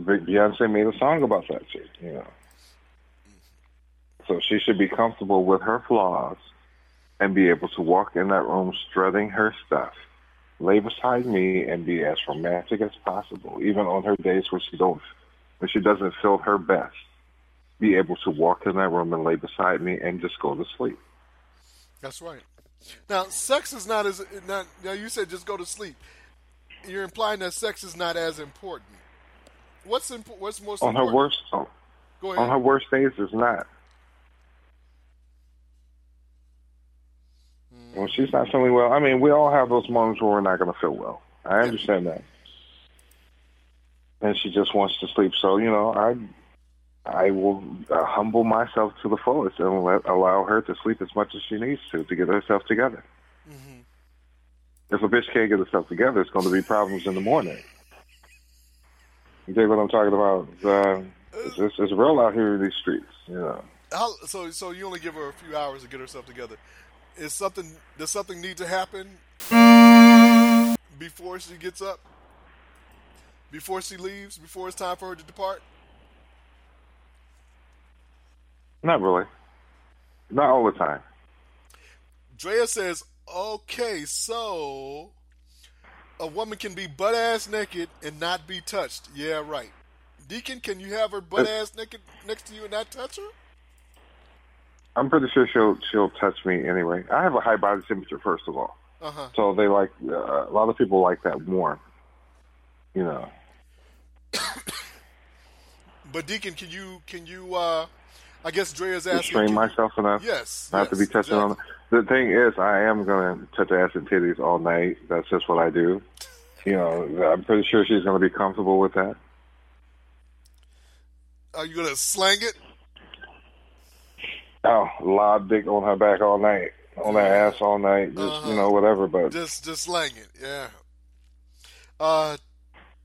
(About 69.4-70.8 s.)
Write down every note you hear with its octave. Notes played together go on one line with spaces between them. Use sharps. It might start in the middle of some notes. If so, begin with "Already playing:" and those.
A#3 D5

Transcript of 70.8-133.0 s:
before she gets up? Before she leaves? Before it's time for her to depart? Not really. Not all the time. Drea says, "Okay, so a woman can be butt ass naked and not be touched." Yeah, right. Deacon, can you have her butt ass naked next to you and not touch her? I'm pretty sure she'll she'll touch me anyway. I have a high body temperature, first of all, Uh huh. so they like uh, a lot of people like that warm. You know, But Deacon, can you can you? uh I guess Drea's asking. restrain myself enough. Yes. not to be touching on. The thing is, I am going to touch ass and titties all night. That's just what I do. You know, I'm pretty sure she's going to be comfortable with that. Are you gonna slang it? Oh, lob dick on her back all night, on her ass all night, just you know whatever. But Just just slang it, yeah. Uh,